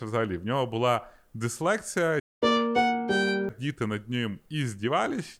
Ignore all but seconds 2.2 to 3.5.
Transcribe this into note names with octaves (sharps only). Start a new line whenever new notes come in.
A#3 D5
A#3 F#5
G3 G5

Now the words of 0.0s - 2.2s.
взагалі в нього була дислекція,